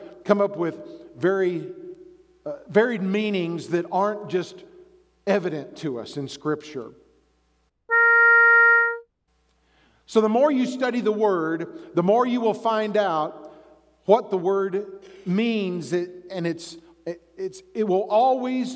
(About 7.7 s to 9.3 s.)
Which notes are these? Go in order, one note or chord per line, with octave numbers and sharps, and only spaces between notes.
A#4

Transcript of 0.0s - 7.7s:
come up with very uh, varied meanings that aren't just evident to us in Scripture.